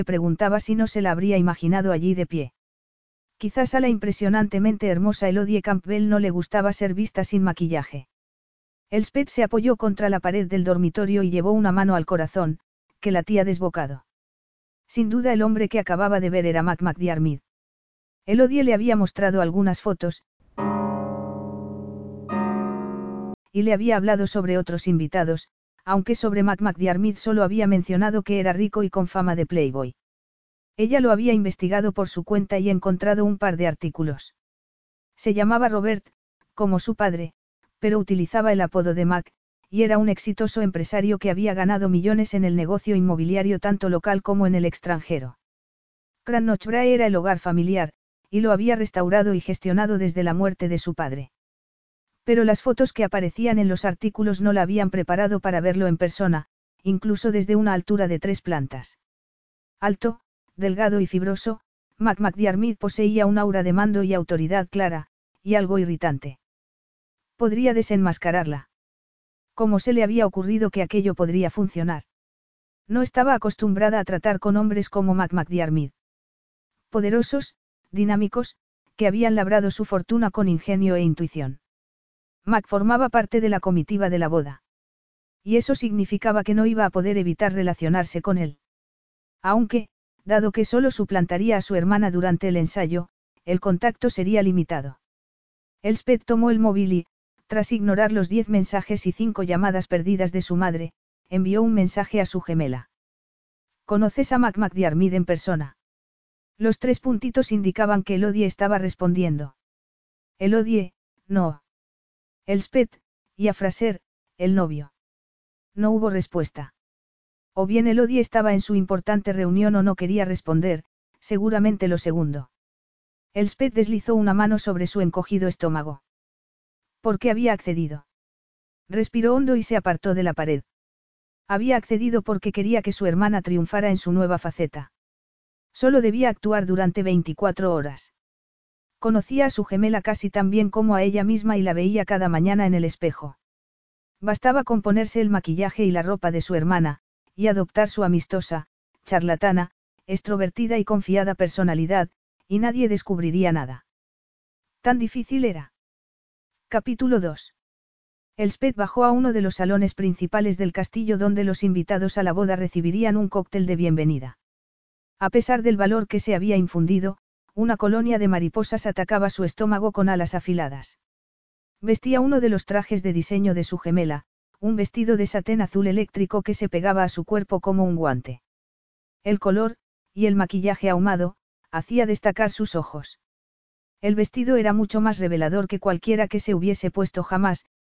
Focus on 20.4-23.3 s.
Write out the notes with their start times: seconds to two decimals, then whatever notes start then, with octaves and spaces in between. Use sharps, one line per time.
20.58 G2 C#3 G#3 D#4
22.29 F#2 G#3 F4 D#5 D#6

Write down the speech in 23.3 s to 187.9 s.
y le había hablado sobre otros invitados, aunque sobre Mac McDiarmid solo había mencionado que era rico y con fama de Playboy. Ella lo había investigado por su cuenta y encontrado un par de artículos. Se llamaba Robert, como su padre, pero utilizaba el apodo de Mac, y era un exitoso empresario que había ganado millones en el negocio inmobiliario tanto local como en el extranjero. Crannochbrae era el hogar familiar, y lo había restaurado y gestionado desde la muerte de su padre. Pero las fotos que aparecían en los artículos no la habían preparado para verlo en persona, incluso desde una altura de tres plantas. Alto, delgado y fibroso, Mac McDiarmid poseía un aura de mando y autoridad clara, y algo irritante. Podría desenmascararla. ¿Cómo se le había ocurrido que aquello podría funcionar? No estaba acostumbrada a tratar con hombres como Mac McDiarmid. Poderosos, dinámicos, que habían labrado su fortuna con ingenio e intuición. Mac formaba parte de la comitiva de la boda. Y eso significaba que no iba a poder evitar relacionarse con él. Aunque, dado que solo suplantaría a su hermana durante el ensayo, el contacto sería limitado. Elspeth tomó el móvil y, tras ignorar los diez mensajes y cinco llamadas perdidas de su madre, envió un mensaje a su gemela. ¿Conoces a Mac McDiarmid en persona? Los tres puntitos indicaban que Elodie estaba respondiendo. Elodie, no. Elspeth, y a Fraser, el novio. No hubo respuesta. O bien Elodie estaba en su importante reunión o no quería responder, seguramente lo segundo. Elspeth deslizó una mano sobre su encogido estómago. ¿Por qué había accedido? Respiró hondo y se apartó de la pared. Había accedido porque quería que su hermana triunfara en su nueva faceta. Solo debía actuar durante 24 horas. Conocía a su gemela casi tan bien como a ella misma y la veía cada mañana en el espejo. Bastaba con ponerse el maquillaje y la ropa de su hermana, y adoptar su amistosa, charlatana, extrovertida y confiada personalidad, y nadie descubriría nada. Tan difícil era. Capítulo 2. Elspeth bajó a uno de los salones principales del castillo donde los invitados a la boda recibirían un cóctel de bienvenida. A pesar del valor que se había infundido, una colonia de mariposas atacaba su estómago con alas afiladas. Vestía uno de los trajes de diseño de su gemela, un vestido de satén azul eléctrico que se pegaba a su cuerpo como un guante. El color, y el maquillaje ahumado, hacía destacar sus ojos. El vestido era mucho más revelador que cualquiera que se hubiese puesto jamás,